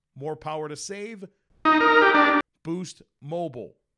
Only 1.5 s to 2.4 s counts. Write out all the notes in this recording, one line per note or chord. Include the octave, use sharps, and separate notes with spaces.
D#4
A#4
G4
D4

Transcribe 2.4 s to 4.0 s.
Boost Mobile.